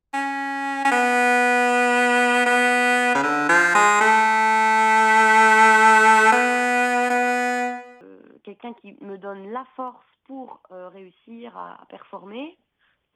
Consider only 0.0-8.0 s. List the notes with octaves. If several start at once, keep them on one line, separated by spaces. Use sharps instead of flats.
C#4
C#4
B3
B3
C#3
D3
F3
G#3
A3
B3
B3